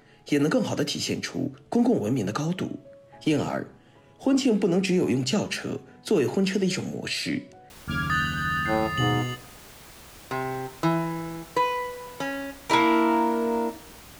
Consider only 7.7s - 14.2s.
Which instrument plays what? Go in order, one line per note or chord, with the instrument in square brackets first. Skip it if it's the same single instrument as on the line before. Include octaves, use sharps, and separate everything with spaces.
[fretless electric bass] F#1 D#2 C#3 [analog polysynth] D6 F6 G#6
[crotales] D#6 A6 [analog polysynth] F#6 G6
[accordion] A2 [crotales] C7
[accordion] G#2 [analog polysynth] B2 [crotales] F#7
[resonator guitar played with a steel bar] C3
E3
B4
C#4
[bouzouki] A#3 D4 E4 A#4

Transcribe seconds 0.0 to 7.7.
也能更好地体现出公共文明的高度。因而，婚庆不能只有用轿车作为婚车的一种模式。